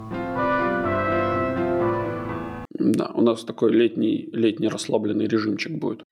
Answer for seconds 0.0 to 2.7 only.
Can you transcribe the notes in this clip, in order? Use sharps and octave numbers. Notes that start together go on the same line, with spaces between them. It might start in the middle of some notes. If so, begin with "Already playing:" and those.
Already playing: A2
F3 C4 F4
C3 B4 D5
G3 B3 F4
G2 C5 E5
E3 B3 F4
C3
F3 C4 F4
A2 B4 D5
E3 B3
E2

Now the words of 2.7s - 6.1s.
Да, у нас такой летний, летний расслабленный режимчик будет.